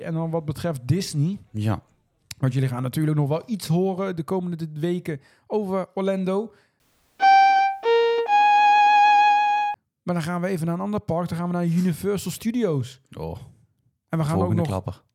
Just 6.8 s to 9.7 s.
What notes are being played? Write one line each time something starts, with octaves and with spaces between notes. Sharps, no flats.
G5
A#4
G#5